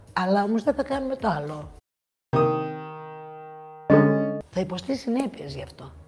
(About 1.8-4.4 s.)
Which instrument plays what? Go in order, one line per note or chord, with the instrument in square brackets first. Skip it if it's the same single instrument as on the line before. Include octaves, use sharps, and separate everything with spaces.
[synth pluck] C3 [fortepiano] D#3 D#6
[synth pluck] D3 G3 G#3 [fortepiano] C#4 [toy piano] A4 D#5